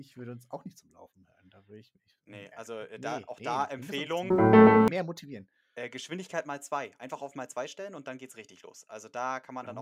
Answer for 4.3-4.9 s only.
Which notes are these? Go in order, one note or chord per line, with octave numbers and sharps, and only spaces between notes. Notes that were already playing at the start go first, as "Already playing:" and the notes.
Already playing: F#3
A2
A3
A3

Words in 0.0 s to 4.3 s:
ich würde uns auch nicht zum Laufen hören. Da würde ich mich. Nee, also äh, da, nee, auch nee, da Empfehlung.